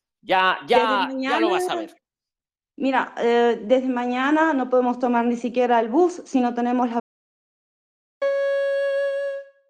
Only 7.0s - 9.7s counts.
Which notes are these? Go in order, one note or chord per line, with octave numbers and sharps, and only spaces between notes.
C#5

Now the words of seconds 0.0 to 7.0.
Ya, ya, ya lo vas a mañana- ver. Mira, eh, desde mañana no podemos tomar ni siquiera el bus si no tenemos las